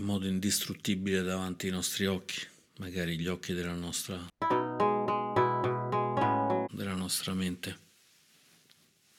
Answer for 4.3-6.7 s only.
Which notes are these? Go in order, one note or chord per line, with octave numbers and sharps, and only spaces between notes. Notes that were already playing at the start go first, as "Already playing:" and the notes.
E4
B2 D#4
G#3
G#3
B2 E4
B2
G#3
A2 B3 C#4
F#3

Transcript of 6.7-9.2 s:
della nostra mente.